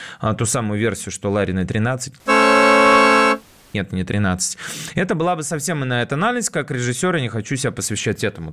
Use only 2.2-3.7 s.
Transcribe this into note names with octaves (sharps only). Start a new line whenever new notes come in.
A3 C#4 C5 C#5 C#6 E6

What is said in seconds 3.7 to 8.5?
Нет, не 13. Это была бы совсем иная тональность, как режиссер, я не хочу себя посвящать этому.